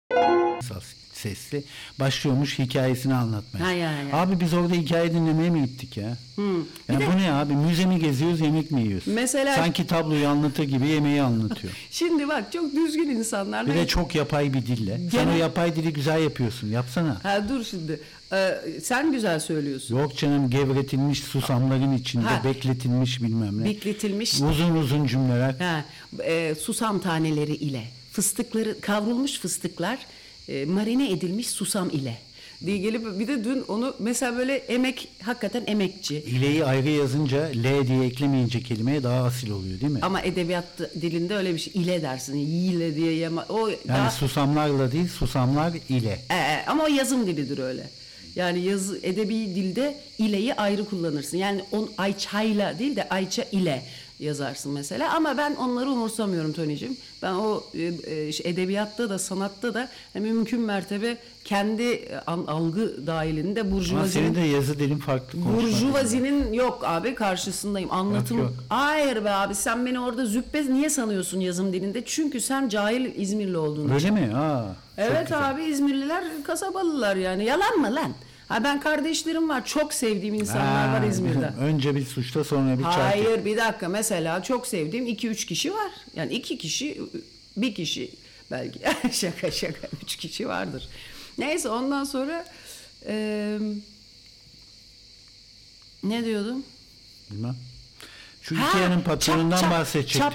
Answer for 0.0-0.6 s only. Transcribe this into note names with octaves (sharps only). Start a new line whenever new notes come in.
B4
F5
G#5
F4